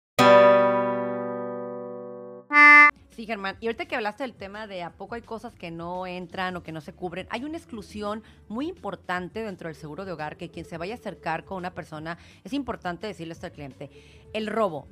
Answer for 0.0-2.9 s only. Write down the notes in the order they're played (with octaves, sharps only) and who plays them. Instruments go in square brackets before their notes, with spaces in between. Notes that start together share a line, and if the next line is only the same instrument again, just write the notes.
[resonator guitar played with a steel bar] B2 G3 B3
[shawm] D4